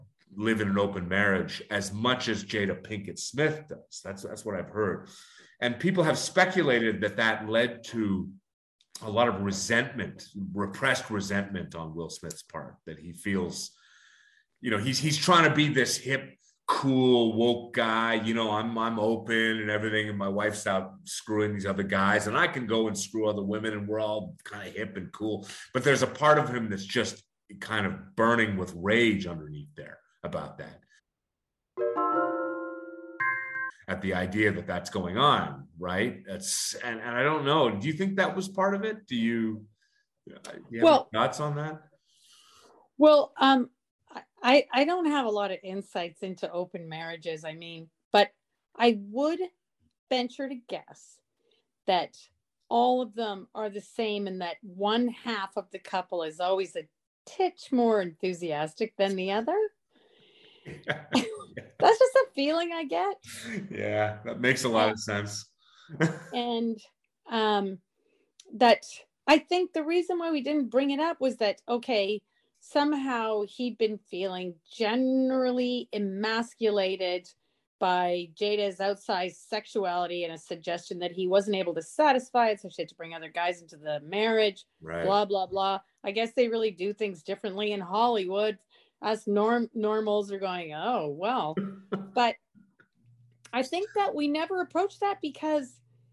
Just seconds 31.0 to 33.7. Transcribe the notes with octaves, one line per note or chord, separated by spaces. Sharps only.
F#4 A#4 D5
D#4 F5 C6 E6
E4 F4 C5 F6
C6 G6 G#6 A#6 C7
G6